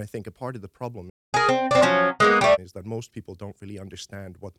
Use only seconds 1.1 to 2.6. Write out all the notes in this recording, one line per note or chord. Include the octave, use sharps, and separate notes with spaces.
G#4 A#4
C4
C4 D4
F3 F#3 C#4
G#3 A#3 B3
G3 A3